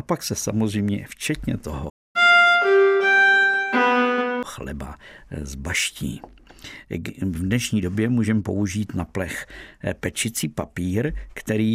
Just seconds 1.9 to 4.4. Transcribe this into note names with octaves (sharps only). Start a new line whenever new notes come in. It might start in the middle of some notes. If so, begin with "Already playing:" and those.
F5
G4
G5
B3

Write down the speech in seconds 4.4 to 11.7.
chleba zbaští. V dnešní době můžeme použít na plech eh, pečicí papír, který